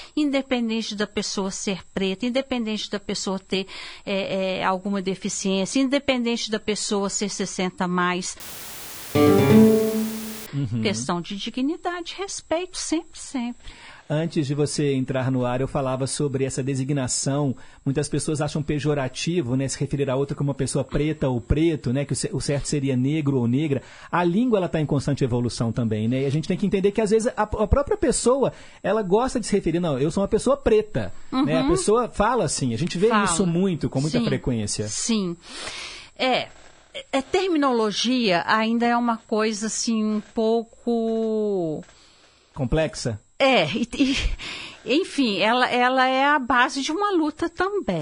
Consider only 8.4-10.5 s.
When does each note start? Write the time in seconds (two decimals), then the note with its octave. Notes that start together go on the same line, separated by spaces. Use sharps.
9.15 D3
9.27 G3
9.38 C#3
9.50 A3